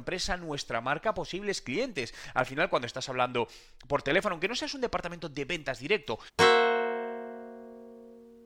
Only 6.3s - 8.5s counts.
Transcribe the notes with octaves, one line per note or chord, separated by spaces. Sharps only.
A#3 F#4 C5 E5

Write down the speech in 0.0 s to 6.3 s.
empresa, nuestra marca, posibles clientes. Al final, cuando estás hablando por teléfono, aunque no seas un departamento de ventas directo,